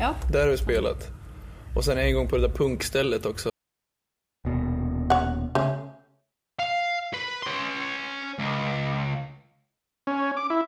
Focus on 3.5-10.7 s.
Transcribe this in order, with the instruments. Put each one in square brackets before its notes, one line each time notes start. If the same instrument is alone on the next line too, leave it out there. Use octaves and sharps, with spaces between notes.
[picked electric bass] D#1 B2
[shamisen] C#5 F#5
[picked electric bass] C#3 [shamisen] A3 C#4
[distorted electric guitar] F5
B4
C#4 C6
C#2
[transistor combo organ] C#4
D6
E4